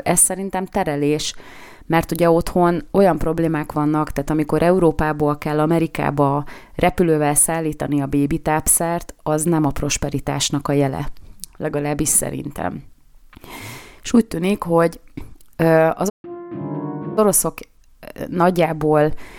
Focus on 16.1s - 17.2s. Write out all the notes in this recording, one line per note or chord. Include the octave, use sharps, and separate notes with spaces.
F4
D3 D#3 G3 C#4 D#4 E4
F#4
E3 G#3 D#4 F4